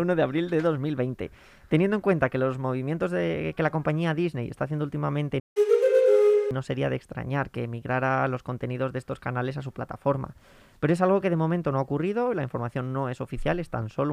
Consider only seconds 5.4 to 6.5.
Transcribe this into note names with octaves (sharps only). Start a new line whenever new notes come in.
G#4
A#4
C5
C5
G#4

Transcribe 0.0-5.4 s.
1 de abril de 2020. Teniendo en cuenta que los movimientos de, que la compañía Disney está haciendo últimamente